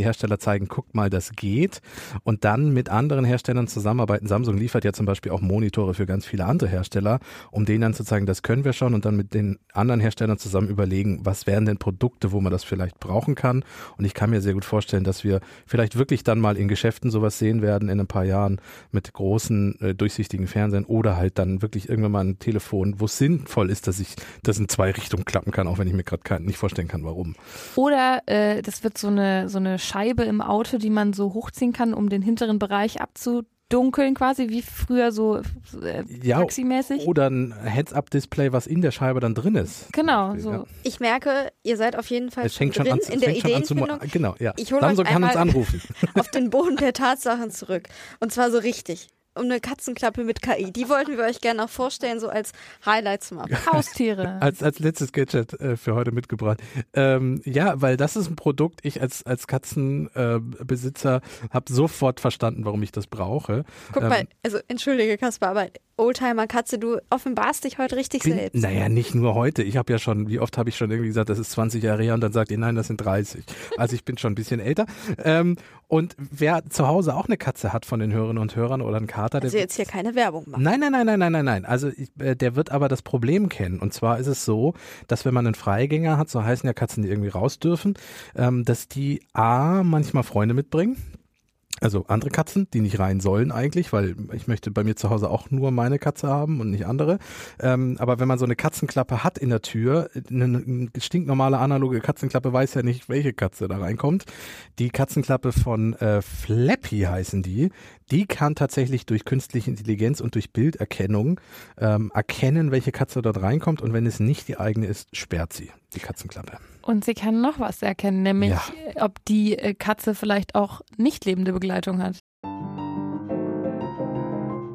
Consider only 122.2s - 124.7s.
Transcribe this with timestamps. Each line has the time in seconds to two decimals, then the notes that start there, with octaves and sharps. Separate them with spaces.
122.43 G2 A5
122.60 D3 G3
122.78 G2 A#5
122.95 D3 G3
123.12 G#2
123.29 D#3 F#3 A3 C4
123.46 G#2
123.64 D#3 F#3 A3 C4
123.81 C#2 A#5
123.98 C3 D#3 G#3 C4
124.15 C#2 A#5
124.32 C3 D#3 G#3 C4
124.49 A#2 C6